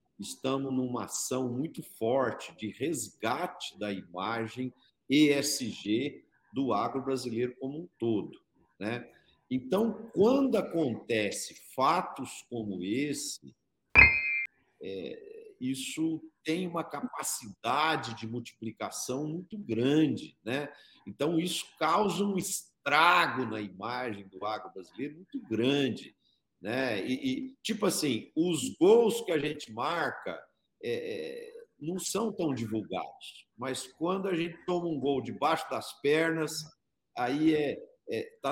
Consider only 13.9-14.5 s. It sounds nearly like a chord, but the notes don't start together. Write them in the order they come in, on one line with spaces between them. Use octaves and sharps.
D7 D#7 C7